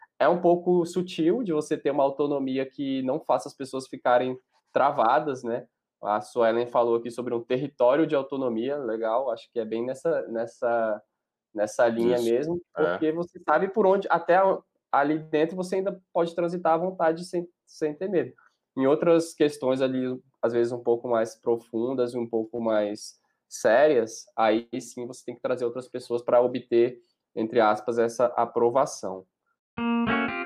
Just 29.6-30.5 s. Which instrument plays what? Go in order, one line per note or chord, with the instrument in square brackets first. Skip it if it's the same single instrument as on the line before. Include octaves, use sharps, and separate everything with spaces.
[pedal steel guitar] A#3
A3 A#3 C#4 F#4
C4 F4 G4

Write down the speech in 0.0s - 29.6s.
é um pouco sutil de você ter uma autonomia que não faça as pessoas ficarem travadas, né? A Suelen falou aqui sobre um território de autonomia, legal, acho que é bem nessa, nessa nessa linha Isso. mesmo, é. porque é. você sabe por onde, até ali dentro você ainda pode transitar à vontade sem, sem ter medo. Em outras questões ali, às vezes um pouco mais profundas e um pouco mais sérias, aí sim você tem que trazer outras pessoas para obter, entre aspas, essa aprovação.